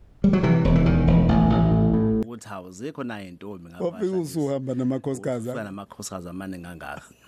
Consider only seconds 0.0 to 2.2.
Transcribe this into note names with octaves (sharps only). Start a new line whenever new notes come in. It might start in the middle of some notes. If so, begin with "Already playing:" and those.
G3
F#3
C3 E3
E1
E3
E2 D#3
E1
A1
A1
A2
A2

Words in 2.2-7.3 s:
ukuthi hawo zikho na intombi ngapha wafika kaHlabisa. usuhamba namakhosikazi ufika namakhosikazi amaningi kangaka